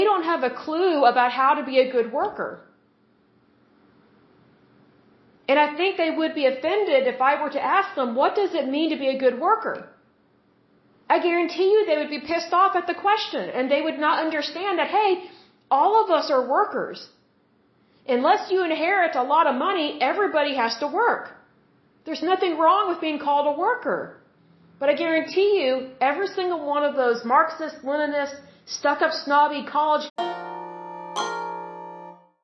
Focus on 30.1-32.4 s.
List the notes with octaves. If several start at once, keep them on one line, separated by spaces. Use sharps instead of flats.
F3 D#4 F4 F#4 A#4 D5
G#4 A#4 C6 C#6 F6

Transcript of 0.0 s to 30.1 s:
don't have a clue about how to be a good worker. And I think they would be offended if I were to ask them, what does it mean to be a good worker? I guarantee you they would be pissed off at the question and they would not understand that, hey, all of us are workers. Unless you inherit a lot of money, everybody has to work. There's nothing wrong with being called a worker. But I guarantee you, every single one of those Marxist, Leninist, stuck up snobby college